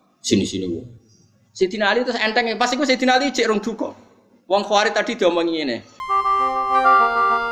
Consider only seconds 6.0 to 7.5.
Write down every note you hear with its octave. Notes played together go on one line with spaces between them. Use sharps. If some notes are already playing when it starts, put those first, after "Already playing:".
Already playing: C6
G4
G4
C4
G4
C4
G5
G4 F5
A#3
G4
A#3